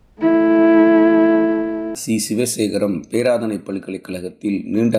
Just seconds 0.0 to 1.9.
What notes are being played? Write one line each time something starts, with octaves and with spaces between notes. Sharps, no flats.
A3 E4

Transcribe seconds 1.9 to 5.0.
சி. சிவசேகரம் பேராதனை பல்கலைக்கழகத்தில் நீண்ட